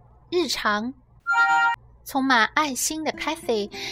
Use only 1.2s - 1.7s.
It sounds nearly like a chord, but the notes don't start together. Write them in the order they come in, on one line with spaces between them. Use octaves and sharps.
F6 G5 A#5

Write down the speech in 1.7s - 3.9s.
充满爱心的 Cathy